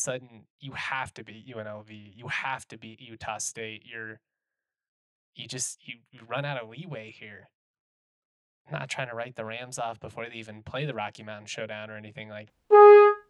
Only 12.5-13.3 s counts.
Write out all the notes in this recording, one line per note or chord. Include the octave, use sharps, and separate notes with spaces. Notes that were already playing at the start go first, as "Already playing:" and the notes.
G#4